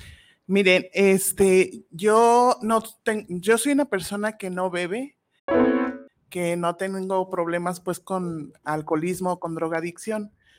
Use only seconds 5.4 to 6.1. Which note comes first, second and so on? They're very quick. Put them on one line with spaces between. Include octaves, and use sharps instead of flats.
C#5 E4 B3 A4 C4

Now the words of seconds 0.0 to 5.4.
Miren, este, yo no yo soy una persona que no bebe,